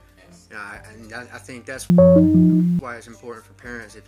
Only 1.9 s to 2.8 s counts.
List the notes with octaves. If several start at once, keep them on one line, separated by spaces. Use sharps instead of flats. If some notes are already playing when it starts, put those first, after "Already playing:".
Already playing: F3
F#2 C#5
D#4
F3
F3